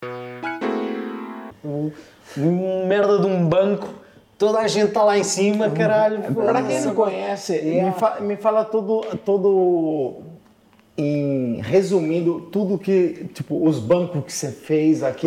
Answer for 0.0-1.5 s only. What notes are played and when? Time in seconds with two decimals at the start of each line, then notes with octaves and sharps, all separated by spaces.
0.02 B2 B3
0.43 E4 G#5 F6 F#6 C#7
0.61 A3 A#3 C4 E4 F#4 G#4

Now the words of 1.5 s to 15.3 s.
Um, um merda de um banco, toda a gente está lá em cima, caralho. Pra quem não conhece, Yeah. me, fa- me fala todo, todo em resumindo tudo que tipo os bancos que você fez aqui.